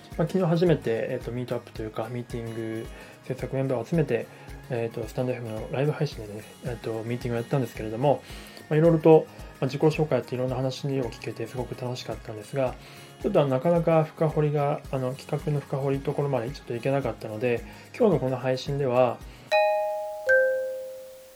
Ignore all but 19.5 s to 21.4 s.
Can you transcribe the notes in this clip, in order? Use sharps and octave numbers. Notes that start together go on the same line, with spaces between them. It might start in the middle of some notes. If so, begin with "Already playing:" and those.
D#5 G#5
C5 G6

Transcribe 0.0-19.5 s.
まあ、昨日初めて、えっと、ミートアップというか、ミーティング制作メンバーを集めて、えっと、スタンド FM のライブ配信でね、えっと、ミーティングをやったんですけれども、まあ、いろいろと、まあ、自己紹介っていろんな話を聞けてすごく楽しかったんですが、ちょっとなかなか深掘りが、あの企画の深掘りところまでちょっといけなかったので、今日のこの配信では、